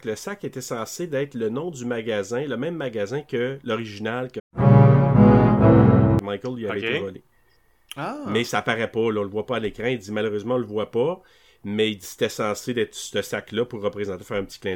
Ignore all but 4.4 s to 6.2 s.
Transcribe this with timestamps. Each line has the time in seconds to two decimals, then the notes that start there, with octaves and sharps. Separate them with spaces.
4.58 A#1 A#2 C#3 G3
5.13 A1 B2 G#3
5.59 C2 F#2 A2 E3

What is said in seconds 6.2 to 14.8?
Michael lui avait été volé. Ah. Mais ça apparaît pas, là, on le voit pas à l'écran. Il dit malheureusement on le voit pas, mais il dit que c'était censé être ce sac-là pour représenter, faire un petit clin